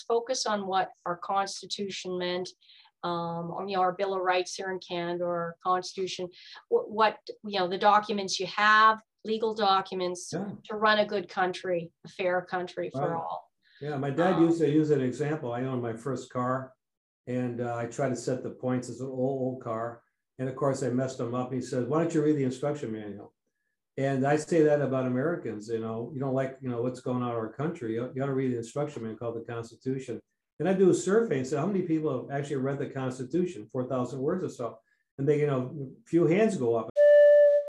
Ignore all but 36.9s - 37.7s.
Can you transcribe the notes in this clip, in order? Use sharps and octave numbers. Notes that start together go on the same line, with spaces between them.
D5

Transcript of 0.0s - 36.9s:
focus on what our constitution meant um, or you know our bill of rights here in canada or constitution what, what you know the documents you have legal documents yeah. to run a good country, a fair country for right. all. Yeah, my dad um, used to use an example. I owned my first car, and uh, I tried to set the points as an old, old car, and of course I messed them up. He said, "Why don't you read the instruction manual?" And I say that about Americans. You know, you don't like you know what's going on in our country. You, you got to read the instruction manual called the Constitution. And I do a survey and say, how many people have actually read the Constitution, four thousand words or so? And they, you know, a few hands go up.